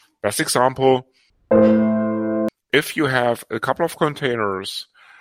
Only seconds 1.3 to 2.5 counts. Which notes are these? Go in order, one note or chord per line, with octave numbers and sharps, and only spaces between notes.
A2 C5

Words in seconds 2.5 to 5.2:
if you have a couple of containers,